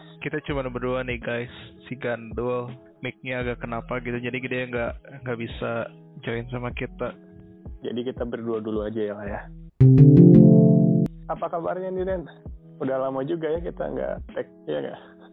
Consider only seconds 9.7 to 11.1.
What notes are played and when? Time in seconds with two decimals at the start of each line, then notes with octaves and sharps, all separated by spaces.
9.81 C3
9.98 D3
10.17 F3
10.35 A3